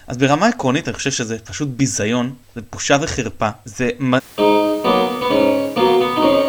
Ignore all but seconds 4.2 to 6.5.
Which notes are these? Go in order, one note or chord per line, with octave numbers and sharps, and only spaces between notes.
G#2 D#4
F#3 A#3 B3
B3
G#2 C#4
F#3 A#3 B3
B3
D#4
F2 C#4